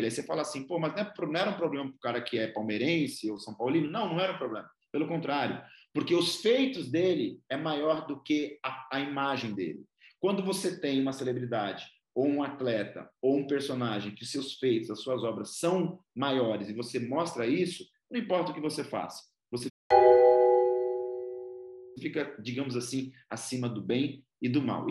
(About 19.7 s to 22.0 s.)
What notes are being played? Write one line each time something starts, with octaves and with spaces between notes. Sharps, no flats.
F#4 G4 B4 D#5 G5 G#5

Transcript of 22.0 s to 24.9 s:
fica, digamos assim, acima do bem e do mal.